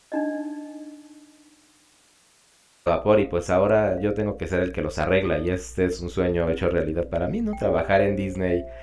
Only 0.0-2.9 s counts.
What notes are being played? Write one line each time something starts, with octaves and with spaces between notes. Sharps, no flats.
D4 D#4 D#5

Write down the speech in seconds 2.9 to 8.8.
vapor y pues ahora yo tengo que ser el que los arregla y este es un sueño hecho realidad para mí, ¿no? Trabajar en Disney